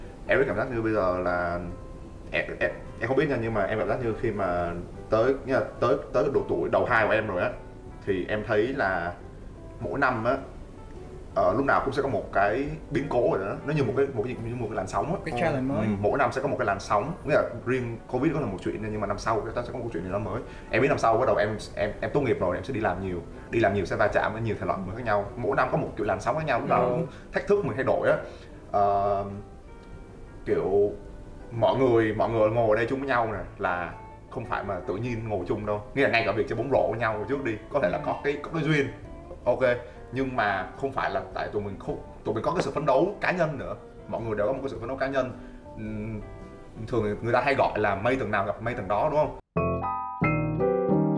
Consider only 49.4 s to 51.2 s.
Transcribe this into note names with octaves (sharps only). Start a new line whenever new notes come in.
F1 F3 A4 E5 C#6 D#7
G5 A5 B5 D#6
A#1 D#3 D5 E6 C7 D#7
F#3 C4 G4 B4
D#3 G3 C#4 D#4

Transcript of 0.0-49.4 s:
em cảm giác như bây giờ là em, em, em không biết nha nhưng mà em cảm giác như khi mà tới là tới tới độ tuổi đầu hai của em rồi á thì em thấy là mỗi năm á ờ, lúc nào cũng sẽ có một cái biến cố rồi đó. Nó như một cái một cái như một cái làn sóng á. Cái challenge mới. Ừ, mỗi năm sẽ có một cái làn sóng. Nghĩa là riêng covid đó là một chuyện nhưng mà năm sau chúng ta sẽ có một chuyện gì đó mới. Em biết năm sau bắt đầu em em em tốt nghiệp rồi em sẽ đi làm nhiều. Đi làm nhiều sẽ va chạm với nhiều thể loại người khác nhau. Mỗi năm có một kiểu làn sóng khác nhau. Lúc nào Ừ. cũng thách thức mình thay đổi á. Ờ, kiểu mọi người mọi người ngồi ở đây chung với nhau nè là không phải mà tự nhiên ngồi chung đâu. Nghĩa là ngay cả việc chơi bóng rổ với nhau trước đi có thể là có cái có cái duyên. Ok nhưng mà không phải là tại tụi mình không tụi mình có cái sự phấn đấu cá nhân nữa mọi người đều có một cái sự phấn đấu cá nhân thường người ta hay gọi là mây tầng nào gặp mây tầng đó đúng không